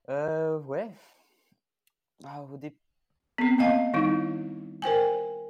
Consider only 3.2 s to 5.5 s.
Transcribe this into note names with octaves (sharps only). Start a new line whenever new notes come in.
B3 C4
A#3 C4 D#5 F5 A5
D#3 G3 D#4 E4
A#4 C5 G5 G#5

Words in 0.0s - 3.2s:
Euh, ouais. Ah, au début.